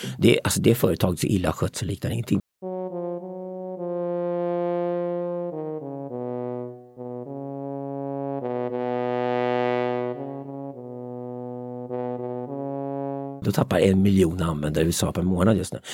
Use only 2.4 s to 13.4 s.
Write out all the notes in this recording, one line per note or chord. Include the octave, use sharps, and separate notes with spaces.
F#3
F3
F#3
F3
D#3
C#3
B2
B2
C#3
B2
B2
C#3
C#3
B2
B2
B2
C#3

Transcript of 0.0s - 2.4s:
Det, alltså det företaget så illa skött så liknar ingenting.